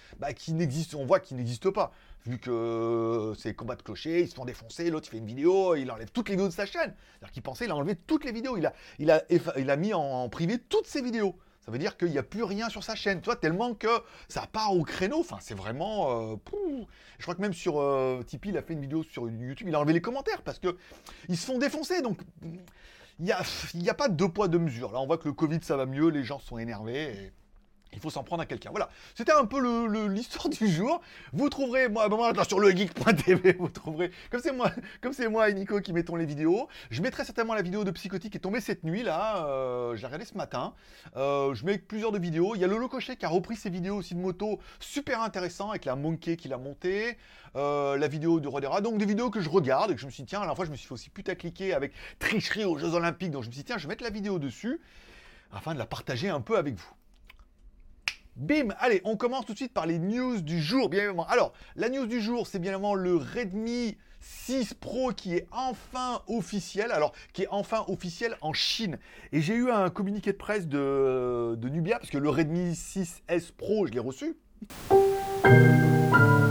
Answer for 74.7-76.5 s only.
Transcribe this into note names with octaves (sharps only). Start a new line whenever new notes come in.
G4
B2 D#3 G4 G6 C7
A2 D3 B5 F6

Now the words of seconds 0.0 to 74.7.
bah, qui n'existe, on voit qu'il n'existe pas. Vu que euh, c'est combat de clocher, ils se font défoncer, l'autre il fait une vidéo, il enlève toutes les vidéos de sa chaîne. Qu'il pensait, il a enlevé toutes les vidéos, il a, il a, il a mis en, en privé toutes ses vidéos. Ça veut dire qu'il n'y a plus rien sur sa chaîne, tu vois, tellement que ça part au créneau. Enfin, c'est vraiment. euh. Je crois que même sur euh, Tipeee, il a fait une vidéo sur YouTube, il a enlevé les commentaires parce que ils se font défoncer. Donc, il n'y a, a pas de deux poids, deux mesures. Là, on voit que le Covid, ça va mieux, les gens sont énervés. Il faut s'en prendre à quelqu'un. Voilà, c'était un peu l'histoire du jour. Vous trouverez, moi, moi sur le geek.tv, vous trouverez, comme c'est moi, comme c'est moi et Nico qui mettons les vidéos. Je mettrai certainement la vidéo de Psychotique qui est tombée cette nuit là. Euh, je l'ai ce matin. Euh, je mets plusieurs de vidéos. Il y a Lolo Cochet qui a repris ses vidéos aussi de moto, super intéressant avec la Monkey qu'il a montée, euh, la vidéo de Rodera. Donc des vidéos que je regarde et que je me suis dit tiens, la dernière fois je me suis fait aussi putacliquer avec tricherie aux Jeux Olympiques. Donc je me suis dit tiens, je vais mettre la vidéo dessus afin de la partager un peu avec vous. Bim Allez, on commence tout de suite par les news du jour, bien évidemment. Alors, la news du jour, c'est bien évidemment le Redmi 6 Pro qui est enfin officiel, alors qui est enfin officiel en Chine. Et j'ai eu un communiqué de presse de, de Nubia, parce que le Redmi 6S Pro, je l'ai reçu.